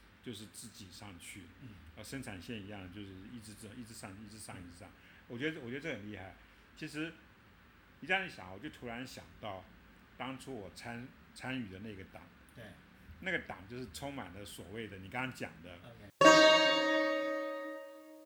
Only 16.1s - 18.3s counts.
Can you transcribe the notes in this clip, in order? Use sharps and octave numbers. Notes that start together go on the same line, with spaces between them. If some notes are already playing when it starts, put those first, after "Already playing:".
D#4 C#5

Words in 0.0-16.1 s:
就是自己上去，嗯，呃，生产线一样，就是一直这一直上，一直上，一直上。我觉得我觉得这很厉害。其实你这样一想，我就突然想到，当初我参。参与的那个党，对，那个党就是充满了所谓的你刚刚讲的，